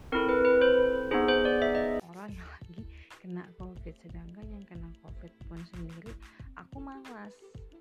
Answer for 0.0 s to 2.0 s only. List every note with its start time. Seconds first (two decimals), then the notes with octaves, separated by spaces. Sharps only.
0.12 C4 E4 A4 A#4
0.29 B4
0.45 B4
0.61 C5
1.11 B3 D#4 G#4 C5
1.28 C5
1.45 D5
1.62 E5
1.75 D#5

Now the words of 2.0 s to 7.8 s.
orang yang lagi kena covid? Sedangkan yang kena covid pun sendiri aku malas.